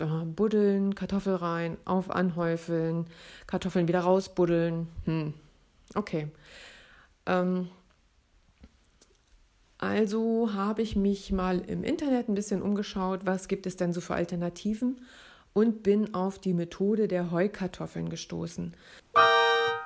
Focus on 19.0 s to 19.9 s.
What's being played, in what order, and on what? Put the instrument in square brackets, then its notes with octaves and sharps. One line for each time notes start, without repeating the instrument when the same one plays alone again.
[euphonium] A#4 [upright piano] E5 D#6 F6 [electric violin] G5 A#5 [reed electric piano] D6